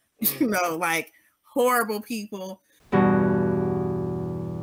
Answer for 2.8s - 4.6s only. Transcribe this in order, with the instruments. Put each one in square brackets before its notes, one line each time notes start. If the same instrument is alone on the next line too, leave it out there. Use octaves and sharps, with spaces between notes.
[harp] E2 G2 B2 F#4